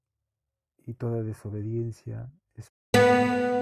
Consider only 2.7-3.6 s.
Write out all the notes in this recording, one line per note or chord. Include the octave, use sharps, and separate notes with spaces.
B3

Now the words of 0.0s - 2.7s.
Y toda desobediencia es